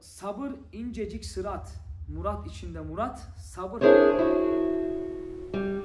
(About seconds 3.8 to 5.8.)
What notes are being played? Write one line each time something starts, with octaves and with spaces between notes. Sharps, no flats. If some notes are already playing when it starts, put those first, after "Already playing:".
D4 E4 G#4 A#4 C5 C#5
E4 F#4
G3